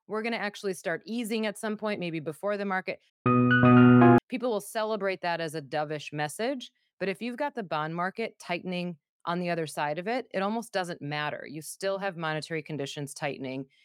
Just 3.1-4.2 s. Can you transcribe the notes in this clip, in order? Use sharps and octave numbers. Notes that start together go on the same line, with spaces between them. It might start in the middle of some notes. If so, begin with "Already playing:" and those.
B2 D#6
F#6
B2 D#6
F6
F4 G#5